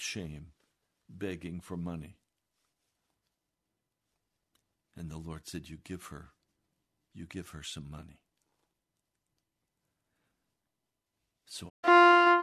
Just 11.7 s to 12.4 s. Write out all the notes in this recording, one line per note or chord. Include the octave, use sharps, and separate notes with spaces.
F4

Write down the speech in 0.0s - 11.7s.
shame, begging for money. And the Lord said, You give her, you give her some money. So